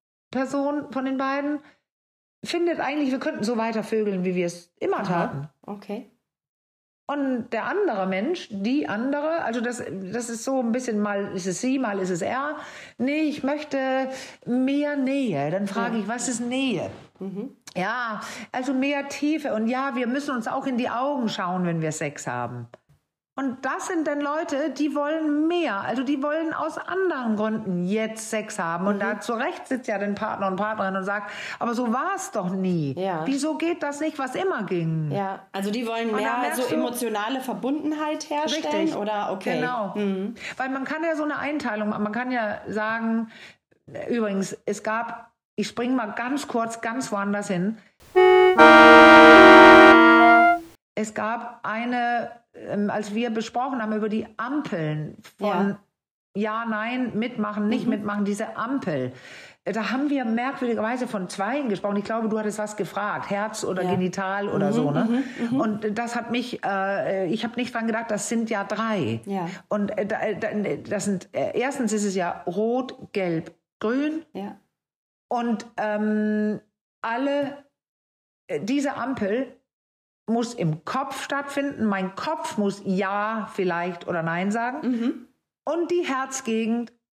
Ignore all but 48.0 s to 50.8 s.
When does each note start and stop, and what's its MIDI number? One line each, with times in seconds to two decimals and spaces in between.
48.16 48.51 66
48.16 48.46 68
48.58 50.41 58
48.58 49.91 63
48.58 50.68 64
48.58 49.32 70
48.58 49.91 79
49.35 49.99 66
50.20 50.53 77